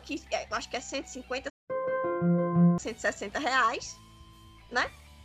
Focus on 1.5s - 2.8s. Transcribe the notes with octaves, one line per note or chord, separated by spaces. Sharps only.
C5
C5
F4
F3
C5
F3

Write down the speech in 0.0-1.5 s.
que é, acho que é 150,